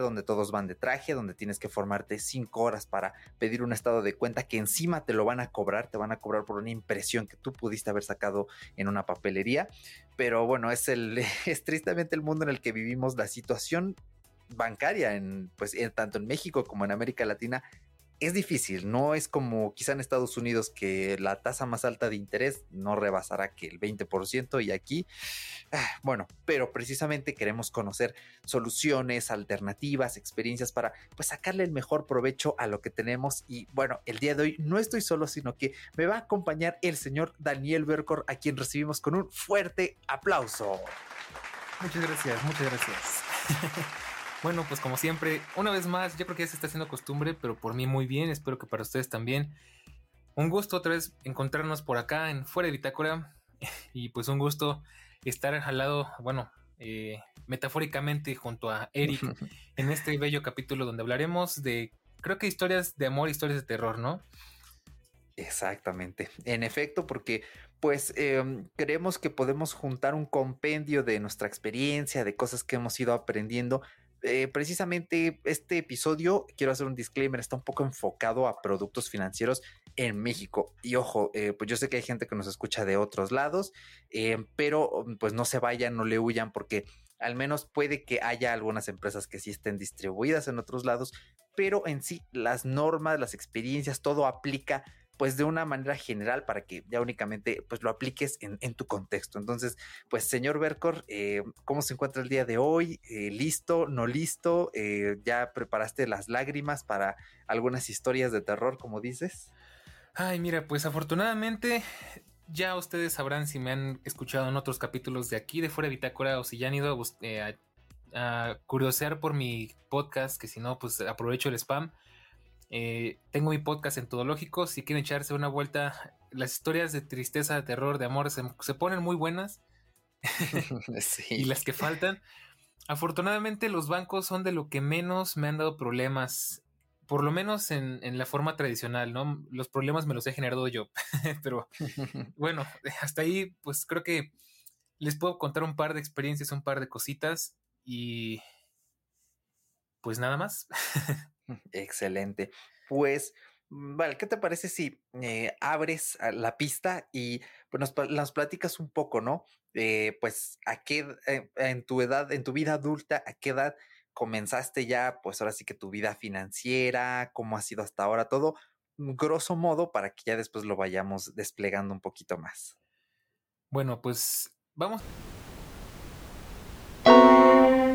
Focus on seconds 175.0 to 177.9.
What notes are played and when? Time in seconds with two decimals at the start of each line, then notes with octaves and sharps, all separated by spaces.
177.06 B3 C4 F#4 A4 B4 E5 A#5